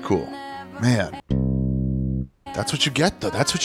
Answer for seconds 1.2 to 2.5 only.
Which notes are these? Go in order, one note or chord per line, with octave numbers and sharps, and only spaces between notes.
C2